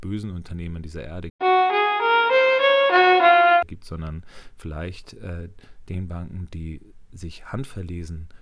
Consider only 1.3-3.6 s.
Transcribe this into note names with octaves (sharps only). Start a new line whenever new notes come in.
F#4
G#4
A#4
C5
C#5
F#4
F4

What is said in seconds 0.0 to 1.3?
bösen Unternehmen dieser Erde